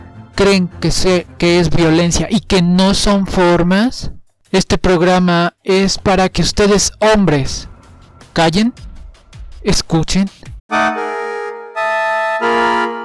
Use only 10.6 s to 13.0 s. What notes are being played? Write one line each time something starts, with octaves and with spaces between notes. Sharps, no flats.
A3 D#4 A4 F#5 D6 D#6
G#4 A#4
E5 A5 D#6
A#3 F4 G#4 A#4 B5 F6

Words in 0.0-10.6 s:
creen que, es violencia y que no son formas. Este programa es para que ustedes hombres callen, escuchen